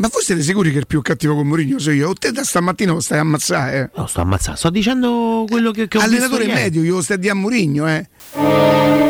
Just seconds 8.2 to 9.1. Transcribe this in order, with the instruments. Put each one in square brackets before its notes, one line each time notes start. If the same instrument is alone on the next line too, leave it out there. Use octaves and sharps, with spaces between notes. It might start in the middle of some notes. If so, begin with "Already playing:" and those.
[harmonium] G#2 D3 [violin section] D4 D#4